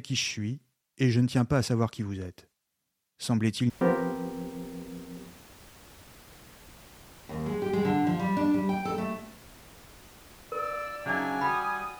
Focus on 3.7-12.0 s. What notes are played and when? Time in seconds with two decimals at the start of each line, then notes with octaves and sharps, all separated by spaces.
3.81 F3 B3 C4 G4 A#4
7.29 D#2
7.46 G#3
7.62 G4
7.73 G#3
7.85 D3
8.07 F3
8.19 G3
8.37 D4
8.54 G3
8.69 G5
8.85 A4
8.98 A3
10.52 A#4 D5 E6
11.06 C#3 F#3 D4 D#4 E5 G#5
11.41 G3 F#4 B5 D#6